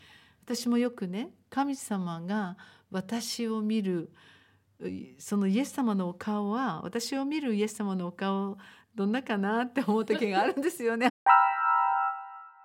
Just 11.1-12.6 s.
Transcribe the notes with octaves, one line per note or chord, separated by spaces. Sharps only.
G5 A#5 B5 E6 F6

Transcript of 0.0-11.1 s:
私もよくね神様が私を見るそのイエス様のお顔は私を見るイエス様のお顔どんなかなって思う時があるんですよね。